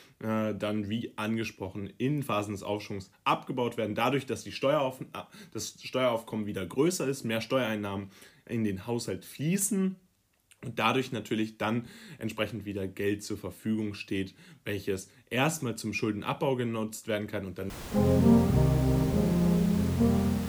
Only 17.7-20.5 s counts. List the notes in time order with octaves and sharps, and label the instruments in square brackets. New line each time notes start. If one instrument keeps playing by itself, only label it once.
[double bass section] F2 C3 G#3 C4
G3 A#3
C2 C3 D#3 G3
D#2 F3 G#3
F2 C3
G3 A#3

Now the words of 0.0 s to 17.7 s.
äh, dann, wie angesprochen, in Phasen des Aufschwungs abgebaut werden, dadurch, dass die Steuerauf das Steueraufkommen wieder größer ist, mehr Steuereinnahmen in den Haushalt fließen und dadurch natürlich dann entsprechend wieder Geld zur Verfügung steht, welches erstmal zum Schuldenabbau genutzt werden kann und dann